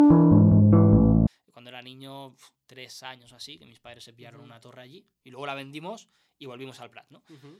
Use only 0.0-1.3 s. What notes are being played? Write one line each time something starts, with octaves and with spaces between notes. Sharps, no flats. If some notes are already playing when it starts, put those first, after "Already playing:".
Already playing: D4
E3
G#2
G#2
E3
A1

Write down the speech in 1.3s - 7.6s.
cuando era niño pf, tres años o así, que mis padres se pillaron una torre allí, y luego la vendimos y volvimos al Prat, ¿no?